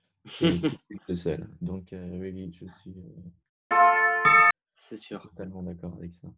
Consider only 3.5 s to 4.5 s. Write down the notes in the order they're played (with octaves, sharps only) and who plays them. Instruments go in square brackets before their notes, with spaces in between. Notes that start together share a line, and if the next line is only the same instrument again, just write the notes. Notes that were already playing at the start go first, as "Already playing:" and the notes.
[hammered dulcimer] F4 A4
[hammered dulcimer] A4 [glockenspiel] D#6 C#7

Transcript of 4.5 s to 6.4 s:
C'est sûr. totalement d'accord avec ça.